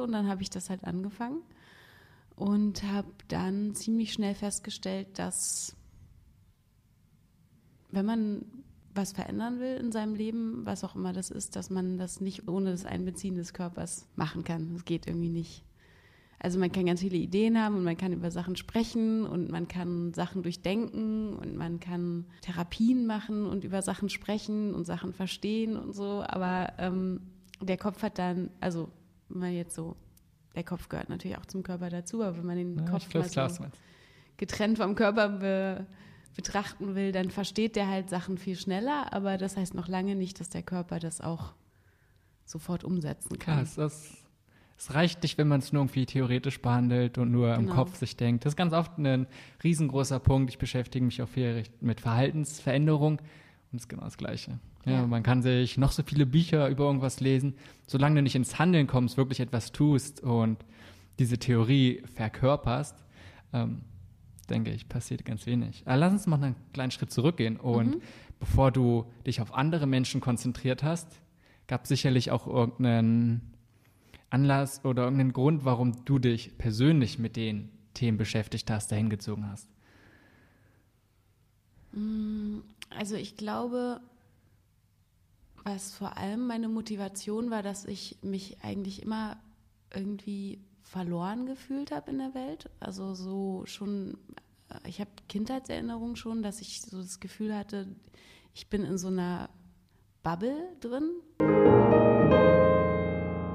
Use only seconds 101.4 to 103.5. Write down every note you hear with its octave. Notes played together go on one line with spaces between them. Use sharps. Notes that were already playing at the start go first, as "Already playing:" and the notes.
Already playing: G#2 D#3 G#3 A#4 C5
G#4
C2 A#2 G#3 A#4
D#5
F2 D#3 G#3 D#5
C5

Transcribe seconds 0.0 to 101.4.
Und dann habe ich das halt angefangen und habe dann ziemlich schnell festgestellt, dass wenn man was verändern will in seinem Leben, was auch immer das ist, dass man das nicht ohne das Einbeziehen des Körpers machen kann. Das geht irgendwie nicht. Also man kann ganz viele Ideen haben und man kann über Sachen sprechen und man kann Sachen durchdenken und man kann Therapien machen und über Sachen sprechen und Sachen verstehen und so. Aber ähm, der Kopf hat dann, also wenn man jetzt so, der Kopf gehört natürlich auch zum Körper dazu, aber wenn man den ja, Kopf mal so getrennt vom Körper be, betrachten will, dann versteht der halt Sachen viel schneller, aber das heißt noch lange nicht, dass der Körper das auch sofort umsetzen kann. Krass, das es reicht nicht, wenn man es nur irgendwie theoretisch behandelt und nur genau. im Kopf sich denkt. Das ist ganz oft ein riesengroßer Punkt. Ich beschäftige mich auch viel mit Verhaltensveränderung und es ist genau das Gleiche. Ja, ja, man kann sich noch so viele Bücher über irgendwas lesen. Solange du nicht ins Handeln kommst, wirklich etwas tust und diese Theorie verkörperst, ähm, denke ich, passiert ganz wenig. Aber lass uns mal einen kleinen Schritt zurückgehen. Und mhm. bevor du dich auf andere Menschen konzentriert hast, gab es sicherlich auch irgendeinen Anlass oder irgendeinen Grund, warum du dich persönlich mit den Themen beschäftigt hast, dahin gezogen hast? Mm, also ich glaube, was vor allem meine Motivation war, dass ich mich eigentlich immer irgendwie verloren gefühlt habe in der Welt. Also so schon, ich habe Kindheitserinnerungen schon, dass ich so das Gefühl hatte, ich bin in so einer Bubble drin